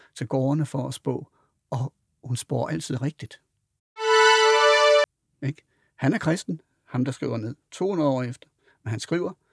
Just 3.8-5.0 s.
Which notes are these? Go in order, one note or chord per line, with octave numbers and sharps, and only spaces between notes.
A4 B5 F#6
D5